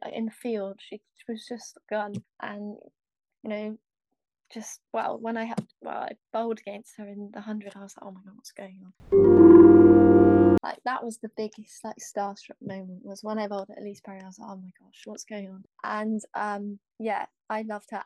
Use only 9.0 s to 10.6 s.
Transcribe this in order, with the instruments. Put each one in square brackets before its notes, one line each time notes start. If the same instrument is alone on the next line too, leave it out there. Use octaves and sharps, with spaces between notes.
[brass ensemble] G2 F3 A#3 [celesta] G4
[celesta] F4
E4
F4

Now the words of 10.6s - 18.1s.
Like that was the biggest like starstruck moment was when I bowled at Ellyse Perry I was like oh my gosh what's going on? And um yeah I loved her.